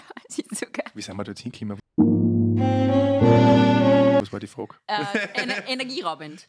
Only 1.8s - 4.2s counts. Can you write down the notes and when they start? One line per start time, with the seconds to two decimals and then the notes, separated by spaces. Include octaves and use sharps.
1.98 G#2 F3 A#3 D#4
2.59 C4
2.90 C#4
3.20 A#2 G3 C4 D4 F4 A#4
3.82 C#4